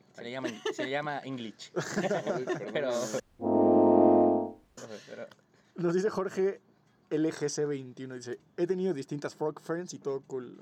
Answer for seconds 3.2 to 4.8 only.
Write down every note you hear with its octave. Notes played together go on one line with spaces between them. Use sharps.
G#2 A3 A#3 C4 D#4 F4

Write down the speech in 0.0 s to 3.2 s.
Se le llama, se le llama English. Pero,